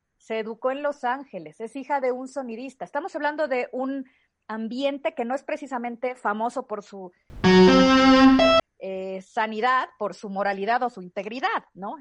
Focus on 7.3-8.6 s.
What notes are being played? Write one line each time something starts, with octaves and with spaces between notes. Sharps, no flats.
F#3
C4
E5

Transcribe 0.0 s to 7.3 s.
se educó en Los Ángeles, es hija de un sonidista. Estamos hablando de un ambiente que no es precisamente famoso por su